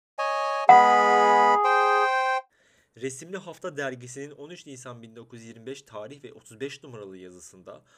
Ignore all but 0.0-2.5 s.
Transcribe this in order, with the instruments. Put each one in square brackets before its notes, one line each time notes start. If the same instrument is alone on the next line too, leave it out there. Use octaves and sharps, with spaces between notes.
[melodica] C#5 D#5 G#5
[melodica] G#3 B3 B5 [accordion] G#4 [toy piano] F#5
[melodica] C5 G5